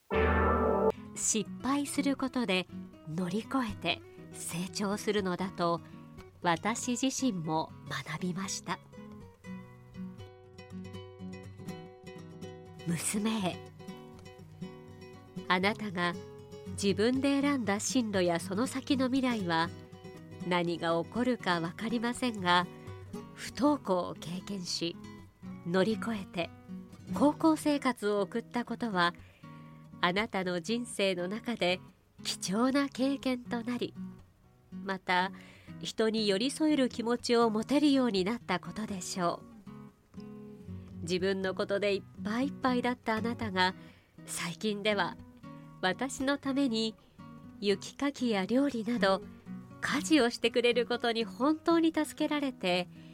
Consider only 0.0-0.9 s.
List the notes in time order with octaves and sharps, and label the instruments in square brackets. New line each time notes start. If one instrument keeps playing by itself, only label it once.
[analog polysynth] D#2 B2 G3 A4